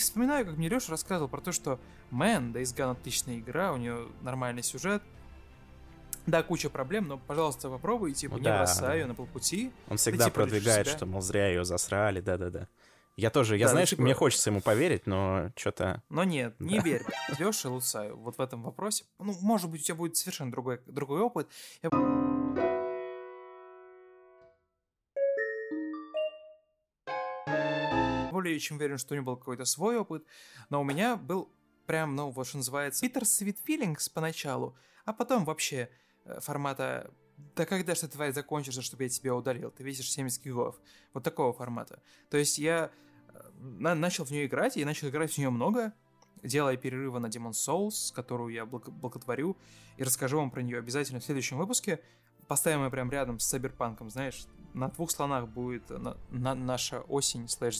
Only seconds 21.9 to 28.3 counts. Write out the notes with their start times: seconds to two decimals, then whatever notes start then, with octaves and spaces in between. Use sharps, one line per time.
21.92 F1 D3 C4 B5 D#6
22.56 F#4 B4 E5
25.16 C#5
25.37 A4 A6 A#6
25.71 D#4
25.93 D6
26.14 D#5 F7
27.07 C5 F#5 G#5
27.47 D3 D#4 A#4 C#5 G#5 A5
27.91 A#1 C4 E4 G#4 G5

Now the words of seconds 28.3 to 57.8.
более чем уверен, что у него был какой-то свой опыт. Но у меня был прям, ну, вот что называется, Питер Sweet Feelings поначалу, а потом вообще э, формата да когда же эта тварь закончится, чтобы я тебя удалил? Ты весишь 70 гигов. Вот такого формата. То есть я э, на начал в нее играть, и начал играть в нее много, делая перерывы на Demon Souls, которую я благ- благотворю, и расскажу вам про нее обязательно в следующем выпуске. Поставим ее прям рядом с Cyberpunk, знаешь, на двух слонах будет на, на, наша осень слэш